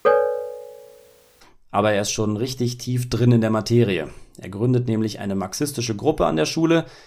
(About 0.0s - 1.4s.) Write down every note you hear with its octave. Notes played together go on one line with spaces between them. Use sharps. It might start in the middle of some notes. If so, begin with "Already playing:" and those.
A4 B4 C#5 D5 G#5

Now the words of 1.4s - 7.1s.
aber er ist schon richtig tief drin in der Materie. Er gründet nämlich eine marxistische Gruppe an der Schule.